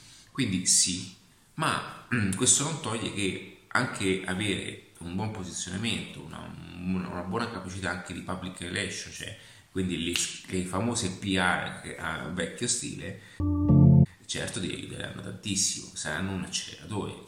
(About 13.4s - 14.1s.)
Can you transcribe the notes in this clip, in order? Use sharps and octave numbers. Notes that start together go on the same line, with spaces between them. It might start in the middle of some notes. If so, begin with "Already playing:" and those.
Already playing: F2 D4
F2 C#3 F3 A3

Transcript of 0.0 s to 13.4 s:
Quindi sì, ma questo non toglie che anche avere un buon posizionamento, una, una buona capacità anche di public relation, cioè quindi le, le famose PR a vecchio stile,